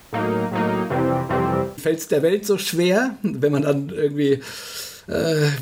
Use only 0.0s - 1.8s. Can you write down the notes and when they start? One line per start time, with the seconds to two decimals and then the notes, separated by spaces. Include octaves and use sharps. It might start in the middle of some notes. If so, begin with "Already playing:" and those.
0.13 A2 F#3 A#3 D#4
0.51 A2 F#3 A#3 D#4
0.90 F2 C3 E3 G3 C4
1.29 F2 C3 E3 G3 C4